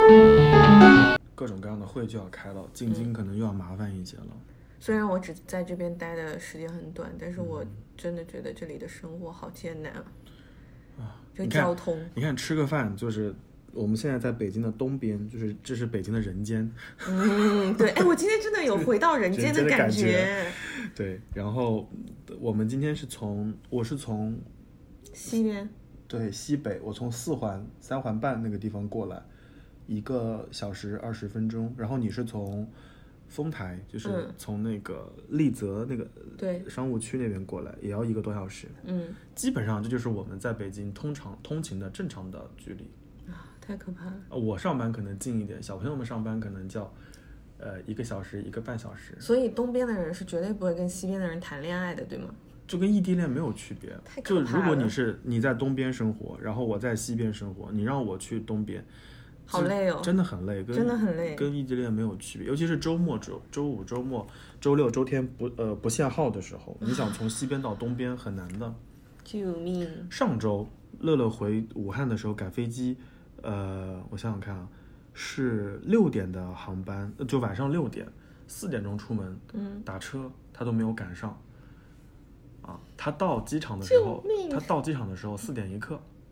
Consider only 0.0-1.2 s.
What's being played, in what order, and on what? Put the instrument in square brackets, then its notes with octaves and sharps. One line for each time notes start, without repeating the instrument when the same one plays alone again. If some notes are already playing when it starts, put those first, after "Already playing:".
Already playing: [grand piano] A4
[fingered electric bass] A3
D2
D3
[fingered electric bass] D2 [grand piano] G#4
[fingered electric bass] G#3
[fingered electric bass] C#4 [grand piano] F#4
[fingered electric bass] B2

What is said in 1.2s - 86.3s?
各种各样的会就要开了，进京可能又要麻烦一些了。虽然我只在这边待的时间很短，但是我真的觉得这里的生活好艰难啊！就你看交通，你看，吃个饭就是我们现在在北京的东边，就是这是北京的人间，嗯，对，哎，我今天真的有回到人间的感觉。对。然后我们今天是从我是从西边，对西北，我从四环三环半那个地方过来，一个小时二十分钟。然后你是从丰台，就是嗯从那个丽泽那个对，商务区那边过来，也要一个多小时。嗯基本上这就是我们在北京通常通勤的正常的距离。啊，太可怕了。呃我上班可能近一点，小朋友们上班可能叫，呃，一个小时一个半小时，所以东边的人是绝对不会跟西边的人谈恋爱的，对吗？就跟异地恋没有区别。就如果你是你在东边生活，然后我在西边生活，你让我去东边，好累哦真的很累，跟真的很累跟异地恋没有区别。尤其是周末、周周五、周末、周六、周天不呃不限号的时候，你想从西边到东边很难的。救命！上周乐乐回武汉的时候赶飞机，呃，我想想看啊，是六点的航班，呃就晚上六点，四点钟出门，嗯，打车他都没有赶上。啊，他到机场的时候，他到机场的时候四点一刻，